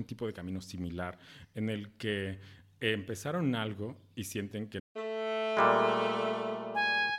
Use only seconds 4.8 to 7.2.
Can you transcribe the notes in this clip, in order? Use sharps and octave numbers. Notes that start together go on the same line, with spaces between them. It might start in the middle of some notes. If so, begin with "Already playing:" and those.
A3
A#2 G3 G#3
G#5